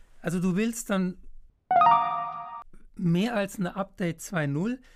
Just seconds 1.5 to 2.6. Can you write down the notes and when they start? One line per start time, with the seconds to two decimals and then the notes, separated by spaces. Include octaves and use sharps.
1.71 F#5
1.76 F5
1.81 D#6
1.86 A#5
1.91 D6